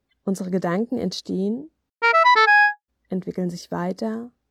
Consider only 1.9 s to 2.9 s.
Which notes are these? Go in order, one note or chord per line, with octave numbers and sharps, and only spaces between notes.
A#4
E5
B5
A4
G#5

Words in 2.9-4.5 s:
entwickeln sich weiter